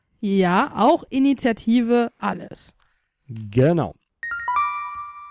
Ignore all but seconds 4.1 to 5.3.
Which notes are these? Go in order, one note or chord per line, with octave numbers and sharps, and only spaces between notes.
A#6
F6
A#6
B5
D6